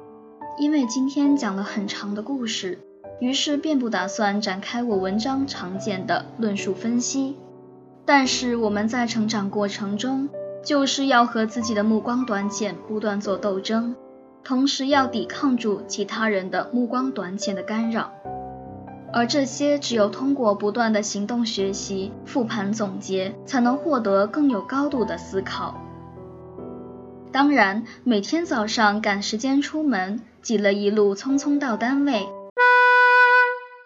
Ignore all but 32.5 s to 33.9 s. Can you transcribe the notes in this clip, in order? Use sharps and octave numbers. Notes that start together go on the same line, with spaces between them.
B4